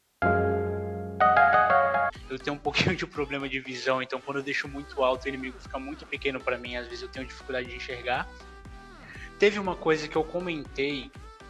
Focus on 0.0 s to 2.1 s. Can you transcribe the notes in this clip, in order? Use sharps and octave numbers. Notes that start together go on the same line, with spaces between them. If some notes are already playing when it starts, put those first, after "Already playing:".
F#2 F3 G#3 F5 G#5
D#5 F#5
F5 G#5
D#5 F#5
C#5 F5
F5 G#5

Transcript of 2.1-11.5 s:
eu tenho um pouquinho de problema de visão, então quando eu deixo muito alto o inimigo fica muito pequeno para mim, às vezes eu tenho dificuldade de enxergar. Teve uma coisa que eu comentei